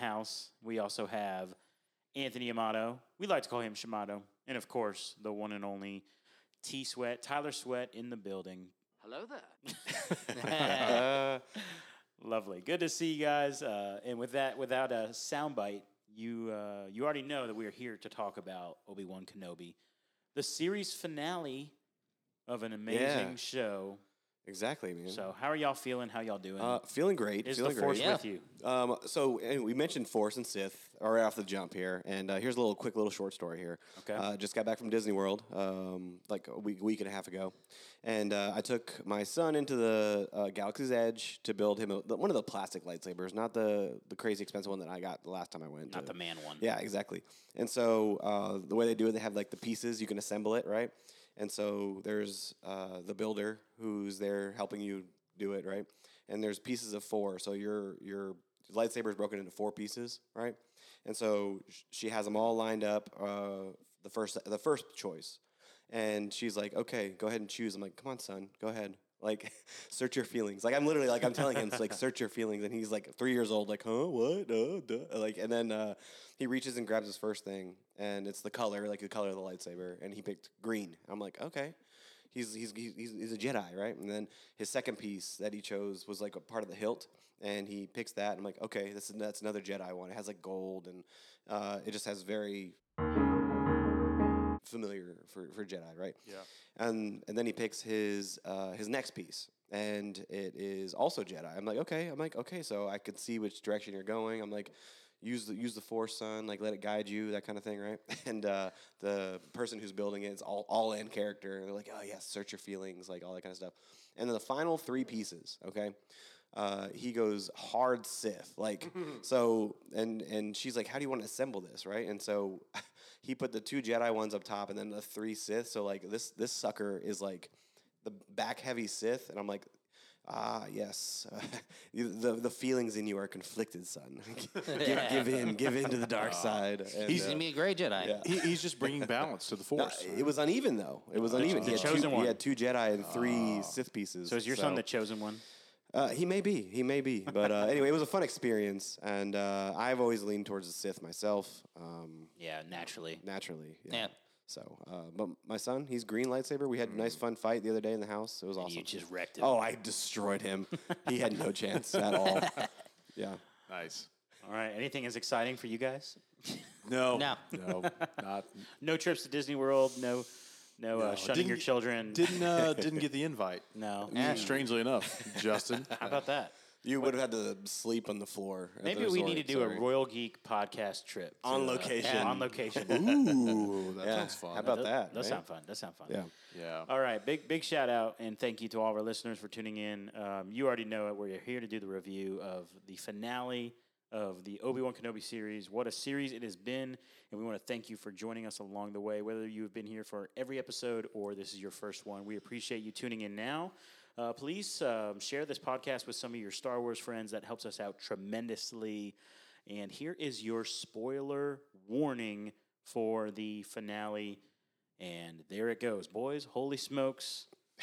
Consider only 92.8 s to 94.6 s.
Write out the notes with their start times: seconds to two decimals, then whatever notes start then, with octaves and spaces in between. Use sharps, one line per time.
92.98 D#2
93.16 C#3 G#3
93.32 D#2
93.49 C#3 G#3
93.66 D#2
93.83 C#3 G#3
94.00 D#2
94.17 C#3 G#3